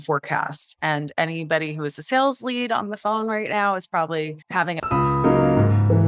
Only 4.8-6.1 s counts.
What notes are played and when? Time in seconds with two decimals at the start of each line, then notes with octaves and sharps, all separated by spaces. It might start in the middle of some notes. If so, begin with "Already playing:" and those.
4.83 E6
4.91 C#2 B5 D#6
5.24 C#3 F#3 A#3 D#4
5.56 G#2
5.90 E3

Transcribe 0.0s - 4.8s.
forecast. And anybody who is a sales lead on the phone right now is probably having